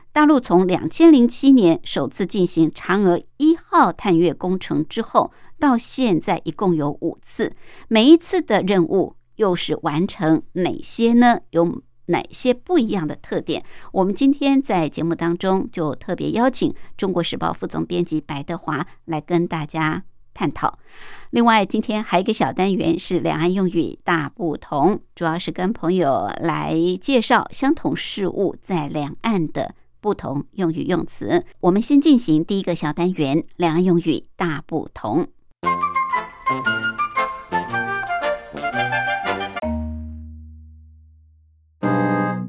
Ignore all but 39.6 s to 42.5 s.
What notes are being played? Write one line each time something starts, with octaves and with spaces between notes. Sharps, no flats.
D#2 A#3 D#5
B1 G2 D#4 G#4 C5